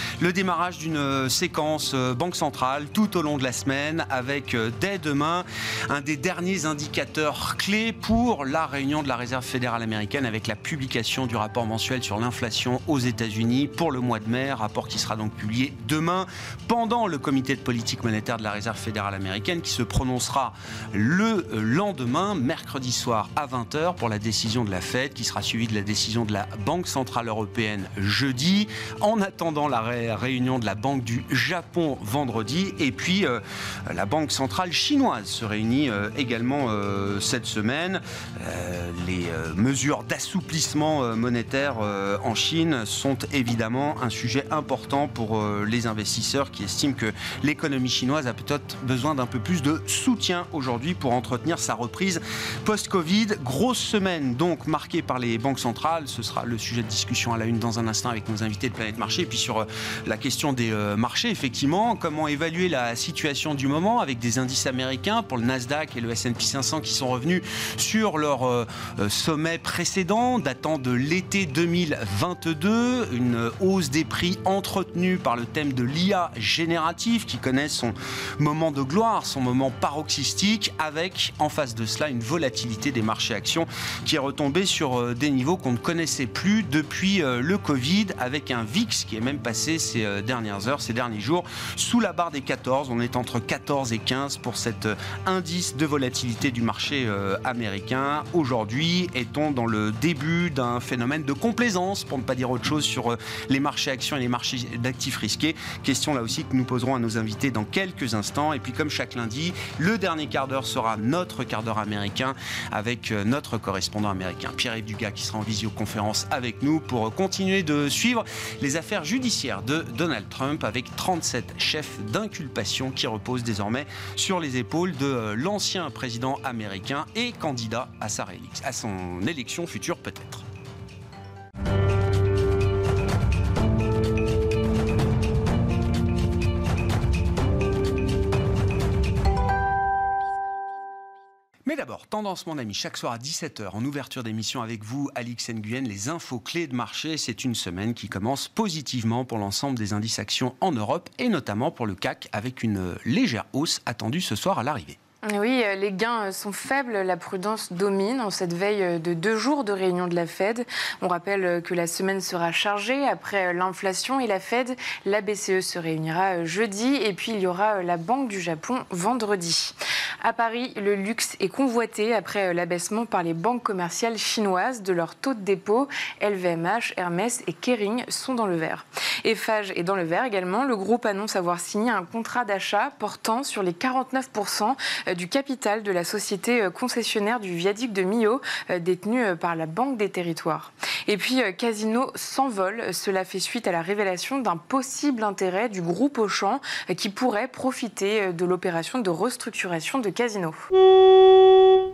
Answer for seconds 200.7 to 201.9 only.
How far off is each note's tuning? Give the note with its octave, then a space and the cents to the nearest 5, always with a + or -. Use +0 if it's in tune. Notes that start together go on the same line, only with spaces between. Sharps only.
F#4 +40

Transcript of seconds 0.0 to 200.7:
le démarrage d'une séquence euh, Banque Centrale tout au long de la semaine avec euh, dès demain un des derniers indicateurs clés pour la réunion de la Réserve fédérale américaine avec la publication du rapport mensuel sur l'inflation aux États-Unis pour le mois de mai, rapport qui sera donc publié demain pendant le comité de politique monétaire de la Réserve fédérale américaine qui se prononcera le lendemain, mercredi soir à 20h pour la décision de la Fed qui sera suivie de la décision de la Banque centrale européenne jeudi. En attendant la réunion de la Banque du Japon vendredi et puis euh, la Banque centrale chinoise se réunit euh, également euh, cette semaine. les mesures d'assouplissement euh, monétaire euh, en Chine sont évidemment un sujet important pour euh, les investisseurs qui estiment que l'économie chinoise a peut-être besoin d'un peu plus de soutien aujourd'hui pour entretenir sa reprise post-Covid. Grosse semaine donc marquée par les banques centrales. Ce sera le sujet de discussion à la une dans un instant avec nos invités de Planète Marché. Et puis sur la question des marchés, effectivement, comment évaluer la situation du moment avec des indices américains pour le Nasdaq et le S&P 500 qui sont revenus sur leur sommet précédent, datant de l'été 2022, une hausse des prix entretenue par le thème de l'IA générative qui connaît son moment de gloire, son moment paroxystique, avec en face de cela une volatilité des marchés actions qui est retombée sur euh, des niveaux qu'on ne connaissait plus depuis euh, le Covid, avec un VIX qui est même passé ces euh, dernières heures, ces derniers jours, sous la barre des 14. On est entre 14 et 15 pour cet indice de volatilité du marché américain. Aujourd'hui, est-on dans le début d'un phénomène de complaisance, pour ne pas dire autre chose, sur euh, les marchés actions et les marchés d'actifs risqués. Question là aussi que nous poserons à nos invités dans quelques instants. Et puis comme chaque lundi, le dernier quart d'heure sera notre quart d'heure américain avec euh, notre correspondant américain Pierre-Yves Dugas qui sera en visioconférence avec nous pour euh, continuer de suivre les affaires judiciaires de Donald Trump avec 37 chefs d'inculpation qui reposent désormais sur les épaules de l'ancien président américain et candidat à sa à son élection élection future peut-être. Mais d'abord, tendance mon ami, chaque soir à 17h en ouverture d'émission avec vous, Alix Nguyen, les infos clés de marché. C'est une semaine qui commence positivement pour l'ensemble des indices actions en Europe et notamment pour le CAC avec une légère hausse attendue ce soir à l'arrivée. Oui, euh, les gains euh, sont faibles, la prudence domine en cette veille euh, de deux jours de réunion de la Fed. On rappelle que la semaine sera chargée après l'inflation et la Fed. La BCE se réunira jeudi et puis il y aura la Banque du Japon vendredi. À Paris, le luxe est convoité après l'abaissement par les banques commerciales chinoises de leur taux de dépôt. LVMH, Hermès et Kering sont dans le vert. Eiffage est dans le vert également. Le groupe annonce avoir signé un contrat d'achat portant sur les 49% du capital de la société euh, concessionnaire du viaduc de Millau, euh, détenue euh, par la Banque des Territoires. Et puis Casino s'envole. Cela fait suite à la révélation d'un possible intérêt du groupe Auchan qui pourrait profiter de l'opération de restructuration de Casino.